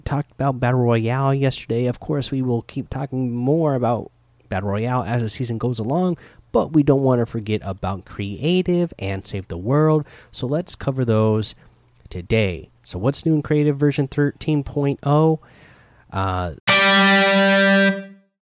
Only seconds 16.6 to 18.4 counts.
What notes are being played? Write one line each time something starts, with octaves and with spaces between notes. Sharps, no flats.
G3 D5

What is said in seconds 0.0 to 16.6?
talked about Battle Royale yesterday. Of course, we will keep talking more about Battle Royale as the season goes along, but we don't want to forget about creative and save the world. So let's cover those today. So, what's new in creative version 13.0? Uh,